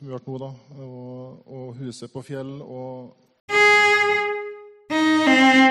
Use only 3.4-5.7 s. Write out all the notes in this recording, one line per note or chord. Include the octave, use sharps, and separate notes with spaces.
G#4
D#4
C4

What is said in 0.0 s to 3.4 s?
som vi har hørt nå, da, og, og huset på fjell, og